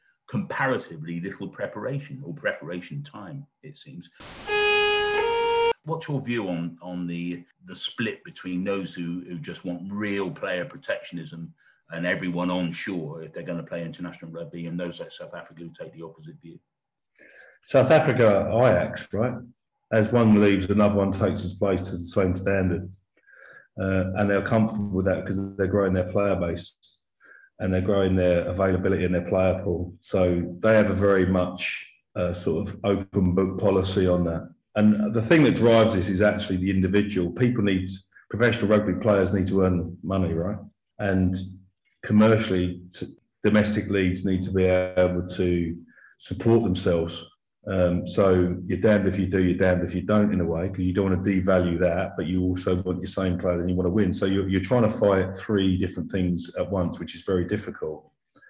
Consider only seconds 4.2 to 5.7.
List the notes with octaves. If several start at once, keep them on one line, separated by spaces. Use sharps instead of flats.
G#4
A#4